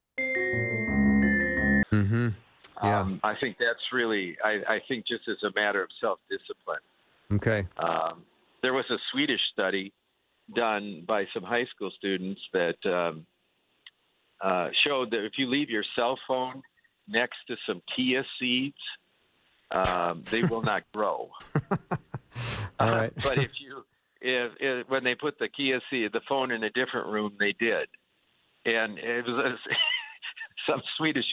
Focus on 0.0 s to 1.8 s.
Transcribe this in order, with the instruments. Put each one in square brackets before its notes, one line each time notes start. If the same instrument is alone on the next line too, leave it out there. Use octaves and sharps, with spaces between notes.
[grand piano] C4 [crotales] C7
[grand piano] F#4 [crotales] A#6
[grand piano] A#2
A3
C#2
C#2
[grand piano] F3 [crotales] A6
[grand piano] C4 [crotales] A#6
[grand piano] C#2 [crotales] A#6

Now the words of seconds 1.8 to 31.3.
Mm-hmm. Yeah. Um, I think that's really. I, I think just as a matter of self-discipline. Okay. Um, there was a Swedish study done by some high school students that um, uh, showed that if you leave your cell phone next to some chia seeds, um, they will not grow. All right. but if you, if, if when they put the chia seed, the phone in a different room, they did, and it was. Some Swedish